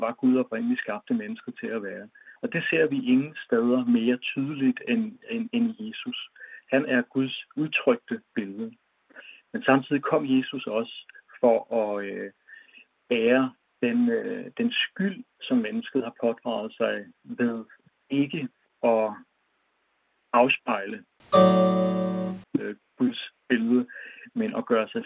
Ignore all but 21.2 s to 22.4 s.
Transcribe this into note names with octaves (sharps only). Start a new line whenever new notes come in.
A2 F#3 D5 D#6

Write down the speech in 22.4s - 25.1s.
øh, Guds billede, men at gøre sig